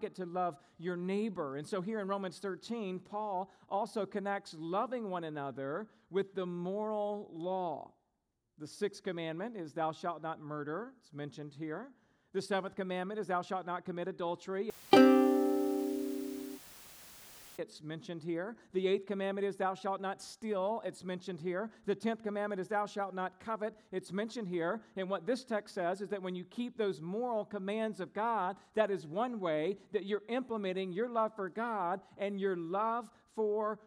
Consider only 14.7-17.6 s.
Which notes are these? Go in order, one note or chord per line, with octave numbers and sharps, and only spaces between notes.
C4 D4 G4